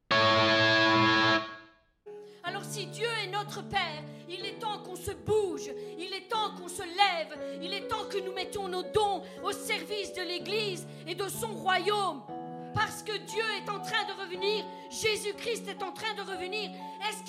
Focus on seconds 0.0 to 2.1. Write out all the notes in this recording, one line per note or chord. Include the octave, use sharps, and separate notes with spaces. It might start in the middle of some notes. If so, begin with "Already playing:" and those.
E4 C#5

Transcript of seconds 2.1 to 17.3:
Alors si Dieu est notre Père, il est temps qu'on se bouge, il est temps qu'on se lève, il est temps que nous mettions nos dons au service de l'Église et de son royaume. Parce que Dieu est en train de revenir, Jésus-Christ est en train de revenir, est-ce